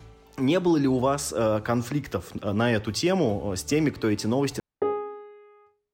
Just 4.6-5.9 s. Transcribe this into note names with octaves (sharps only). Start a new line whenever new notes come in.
G#4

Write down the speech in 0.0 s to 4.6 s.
Не было ли у вас э, конфликтов на эту тему с теми, кто эти новости